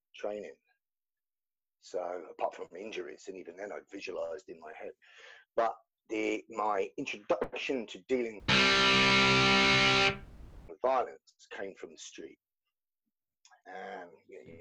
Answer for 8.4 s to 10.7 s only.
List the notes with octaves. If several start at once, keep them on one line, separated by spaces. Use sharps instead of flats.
C2 G3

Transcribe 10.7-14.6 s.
with violence came from the street. And you